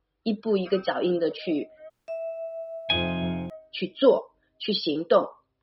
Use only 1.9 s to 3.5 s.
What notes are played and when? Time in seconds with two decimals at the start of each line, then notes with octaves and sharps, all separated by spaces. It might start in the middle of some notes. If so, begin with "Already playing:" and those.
2.08 E5
2.90 F2 C3 F3 D#4 G#5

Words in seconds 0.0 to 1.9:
一步一个脚印的去